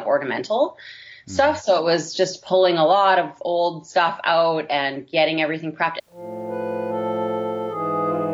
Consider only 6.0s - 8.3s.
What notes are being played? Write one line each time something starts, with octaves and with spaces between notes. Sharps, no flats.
A2 F3
B4
A4
G#2 E3 G#4
F4
G#4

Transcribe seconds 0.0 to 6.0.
of ornamental mm. stuff. So it was just pulling a lot of old stuff out and getting everything prepped.